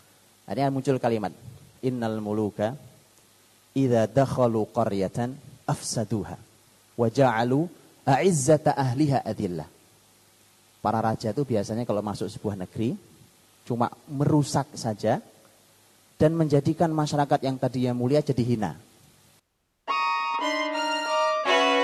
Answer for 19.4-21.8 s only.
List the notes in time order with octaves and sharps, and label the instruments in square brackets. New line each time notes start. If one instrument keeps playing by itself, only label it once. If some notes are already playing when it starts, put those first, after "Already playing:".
[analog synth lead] A#5 [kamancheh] C#6 D#6
[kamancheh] D4 D#4 [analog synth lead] B5 [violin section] C6
[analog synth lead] A#5 [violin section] F6
[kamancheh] D#5 D6
[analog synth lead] C#4 [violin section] F#4 B4 [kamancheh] C#5 E5